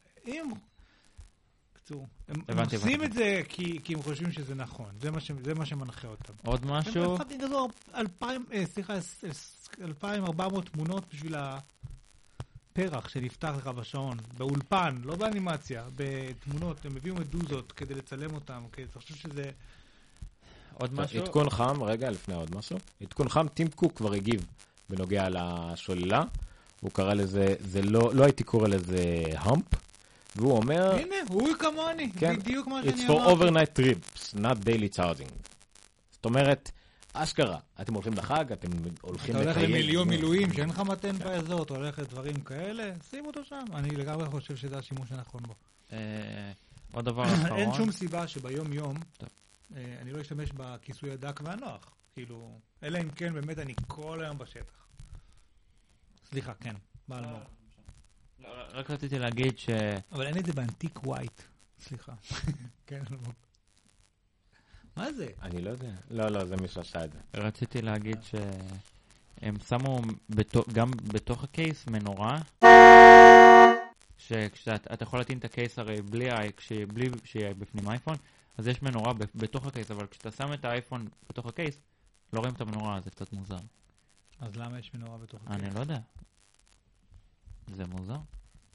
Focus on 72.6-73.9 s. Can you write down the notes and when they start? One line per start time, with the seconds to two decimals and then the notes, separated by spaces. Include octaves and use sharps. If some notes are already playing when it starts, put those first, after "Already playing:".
72.63 A#3 F#4